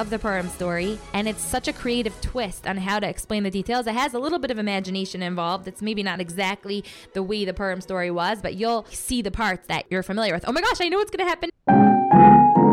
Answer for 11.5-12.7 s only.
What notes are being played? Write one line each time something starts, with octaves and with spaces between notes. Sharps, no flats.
B2 G#3 C#4 G5
D2 D3 F3 G#3 B3 G#5
D3 F3 G#3 B3 A#5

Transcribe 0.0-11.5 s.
of the Purim story, and it's such a creative twist on how to explain the details. It has a little bit of imagination involved. It's maybe not exactly the way the Purim story was, but you'll see the parts that you're familiar with. Oh my gosh, I know what's going to happen